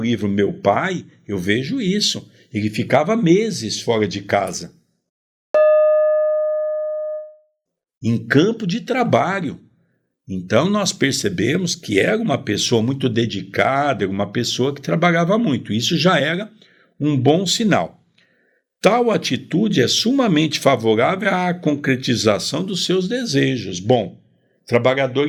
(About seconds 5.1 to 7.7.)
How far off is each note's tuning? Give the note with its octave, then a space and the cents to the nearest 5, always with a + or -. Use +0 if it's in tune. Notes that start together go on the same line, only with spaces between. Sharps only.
D#5 -25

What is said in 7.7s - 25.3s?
em campo de trabalho. Então nós percebemos que era uma pessoa muito dedicada, uma pessoa que trabalhava muito. Isso já era um bom sinal. Tal atitude é sumamente favorável à concretização dos seus desejos. Bom, trabalhador